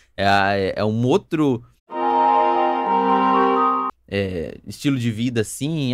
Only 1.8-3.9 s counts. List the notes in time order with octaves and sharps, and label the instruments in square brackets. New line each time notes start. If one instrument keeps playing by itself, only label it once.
[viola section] C4 F4 A#4 D#5 [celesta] A#5
[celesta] G#5
A#5
G#5
G5
[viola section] G3 C4 G4 A#4 [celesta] A#5
[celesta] C6
C#6
D#6